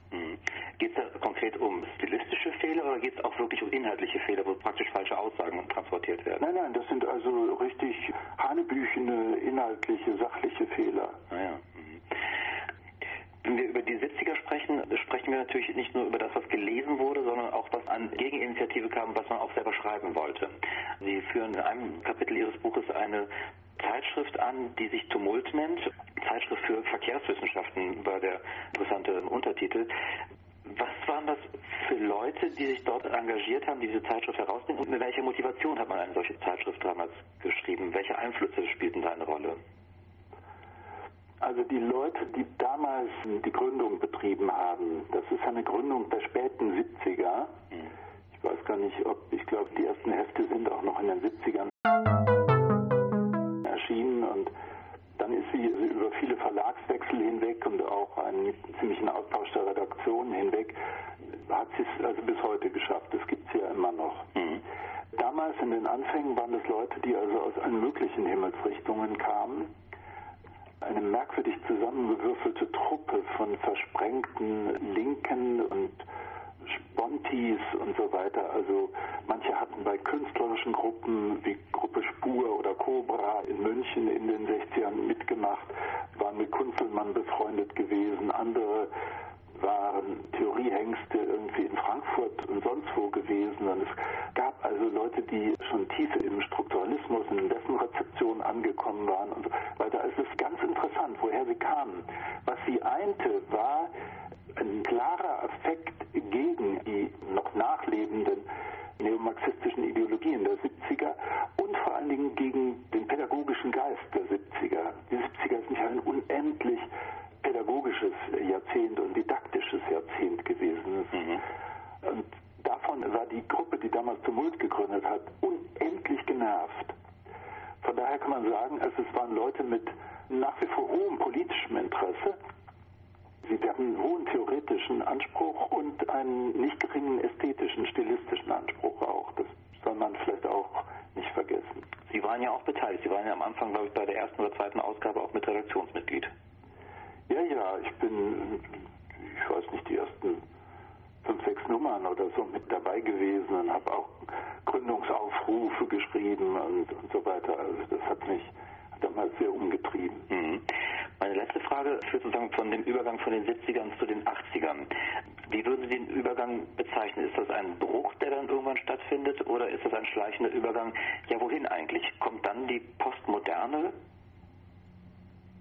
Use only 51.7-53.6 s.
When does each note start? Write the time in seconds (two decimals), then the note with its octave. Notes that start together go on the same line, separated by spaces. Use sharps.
51.85 A3 F5
52.06 G#2 E5
52.27 G#2 B4
52.48 C3 A4
52.70 G#3
52.91 C3 B4
53.12 G#3
53.33 E4